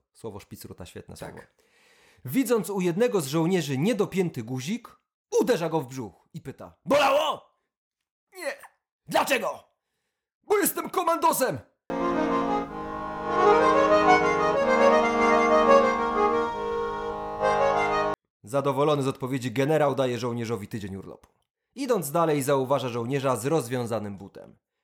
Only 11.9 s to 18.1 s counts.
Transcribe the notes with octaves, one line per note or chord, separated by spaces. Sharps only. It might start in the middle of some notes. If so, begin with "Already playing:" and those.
Already playing: F#2 F3 A#3
F4
D#4
F4
G#4
F2 D#3 G#3
F4
F#4
G#4
A#4
C5
C#5
D#5
F#5
F5
D#5
G#2 D#3 A#3 C#5
C5
C#5
D#5
F5
F5
D#5
F5
D#5
C#5
C5
A#4
G#4
A#4
G#2 D#3 G#3
C5
C#5
F5
D#5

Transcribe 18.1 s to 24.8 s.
Zadowolony z odpowiedzi generał daje żołnierzowi tydzień urlopu. Idąc dalej, zauważa żołnierza z rozwiązanym butem.